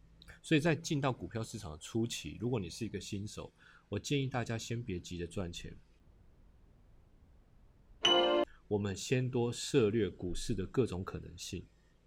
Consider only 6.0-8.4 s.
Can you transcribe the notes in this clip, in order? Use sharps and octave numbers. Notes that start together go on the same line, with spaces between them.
D3 G3 A#3 F4 C5 F#7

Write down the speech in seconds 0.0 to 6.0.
所以在进到股票市场的初期，如果你是一个新手，我建议大家先别急着赚钱，